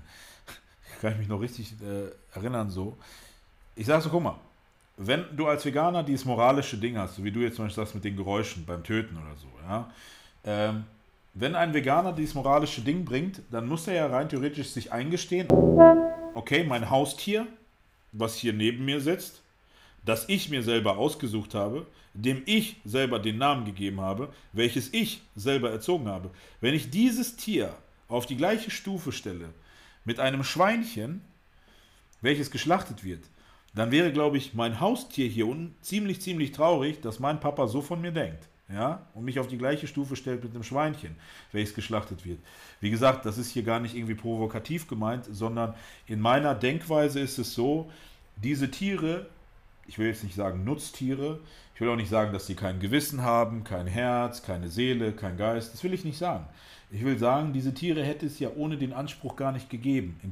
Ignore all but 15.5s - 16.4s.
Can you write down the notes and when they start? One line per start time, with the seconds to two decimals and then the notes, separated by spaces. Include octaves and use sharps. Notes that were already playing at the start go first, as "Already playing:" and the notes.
Already playing: E2 C3 F#3
15.78 E4